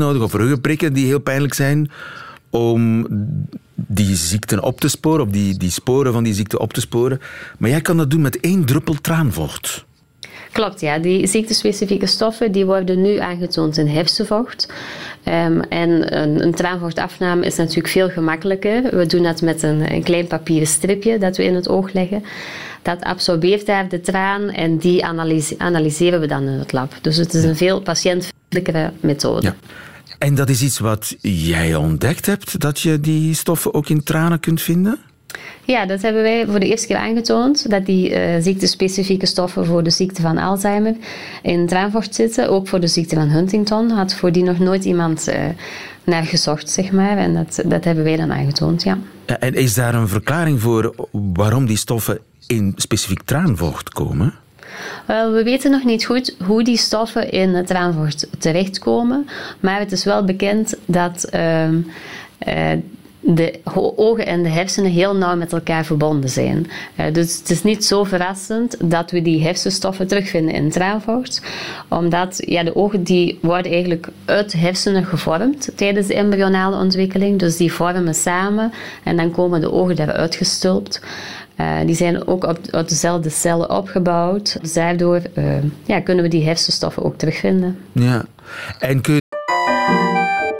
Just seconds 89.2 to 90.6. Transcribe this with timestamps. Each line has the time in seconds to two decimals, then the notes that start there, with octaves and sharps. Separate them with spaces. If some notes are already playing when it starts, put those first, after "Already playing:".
89.32 D5
89.48 F3 B5
89.67 B3 C#5 D5 G5
89.88 F3 F#3 A#3 G4
90.15 G5
90.37 A4 D#5 G6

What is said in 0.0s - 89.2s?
nodig of ruggenprikken die heel pijnlijk zijn om die ziekten op te sporen, of die, die sporen van die ziekte op te sporen. Maar jij kan dat doen met één druppel traanvocht. Klopt, ja. Die ziektespecifieke stoffen die worden nu aangetoond in hersenvocht. Um, en een, een, traanvochtafname is natuurlijk veel gemakkelijker. We doen dat met een, een, klein papieren stripje dat we in het oog leggen. Dat absorbeert daar de traan en die analyse, analyseren we dan in het lab. Dus het is een veel patiëntvriendelijkere methode. Ja. En dat is iets wat jij ontdekt hebt, dat je die stoffen ook in tranen kunt vinden? Ja, dat hebben wij voor de eerste keer aangetoond. Dat die uh, ziektespecifieke stoffen voor de ziekte van Alzheimer in traanvocht zitten. Ook voor de ziekte van Huntington had voor die nog nooit iemand uh, naar gezocht, zeg maar. En dat, dat hebben wij dan aangetoond, ja. En is daar een verklaring voor waarom die stoffen in specifiek traanvocht komen? Wel, we weten nog niet goed hoe die stoffen in het traanvocht terechtkomen. Maar het is wel bekend dat... Uh, uh, de ogen en de hersenen heel nauw met elkaar verbonden zijn. Uh, dus het is niet zo verrassend dat we die hersenstoffen terugvinden in traanvocht, omdat ja, de ogen die worden eigenlijk uit hersenen gevormd tijdens de embryonale ontwikkeling. Dus die vormen samen en dan komen de ogen eruit gestulpt. Uh, die zijn ook op, uit dezelfde cellen opgebouwd. Dus daardoor uh, ja, kunnen we die hersenstoffen ook terugvinden. Ja. En kun je